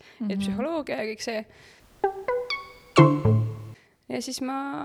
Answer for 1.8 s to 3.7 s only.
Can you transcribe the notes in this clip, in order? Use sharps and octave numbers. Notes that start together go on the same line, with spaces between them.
G4
B4
C#6
D3 E4 C5 C6 C#6 E6
A2